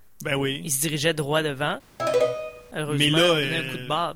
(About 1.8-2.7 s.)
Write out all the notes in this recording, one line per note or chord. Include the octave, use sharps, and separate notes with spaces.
E4
D#5
B4
D#5